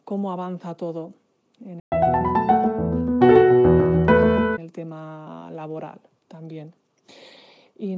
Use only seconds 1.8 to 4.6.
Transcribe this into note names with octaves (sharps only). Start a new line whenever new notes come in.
E2 E5
B2 F#5
A5
F#3 B5
A3 A5
A3 F#5
A3
E2
B3
B3
B2 F#4
A4
B2 F#4
B2
E2
E2
E2
A3 B4
A3
A3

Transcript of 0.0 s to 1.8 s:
cómo avanza todo en